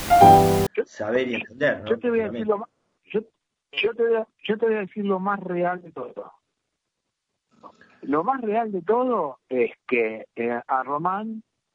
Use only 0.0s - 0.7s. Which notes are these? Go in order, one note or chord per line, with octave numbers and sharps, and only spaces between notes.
F5
G2 E3 G3 B3 E4 G5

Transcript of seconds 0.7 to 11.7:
saber y entender, ¿no? Yo te voy a decir lo más, yo, yo te voy a, yo te voy a decir lo más real de todo. Lo más real de todo es que eh, a Román